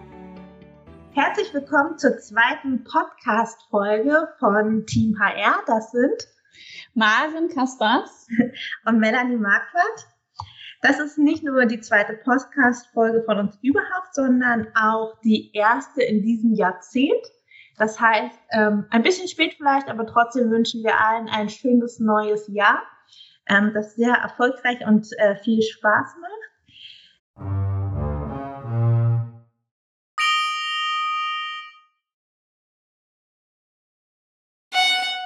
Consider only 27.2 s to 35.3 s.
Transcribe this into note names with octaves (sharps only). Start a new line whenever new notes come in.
G2
D2
C#3
A#2
D#6 A#6 D7 F7 G7
F#5